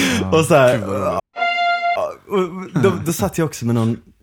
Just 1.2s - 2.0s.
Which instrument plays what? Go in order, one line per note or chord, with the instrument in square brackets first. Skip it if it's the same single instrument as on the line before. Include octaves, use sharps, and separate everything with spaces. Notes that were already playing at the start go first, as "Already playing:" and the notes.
[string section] F5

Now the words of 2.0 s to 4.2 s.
och då, då satt jag också med någon,